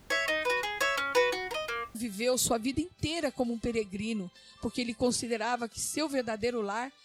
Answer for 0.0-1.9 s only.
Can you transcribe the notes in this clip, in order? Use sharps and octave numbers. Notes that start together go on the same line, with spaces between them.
C#5 E5
D#4
F#4 B4
G#4
C#5 E5
C#4
F#4 B4
F#4
A#4
D#5
A#3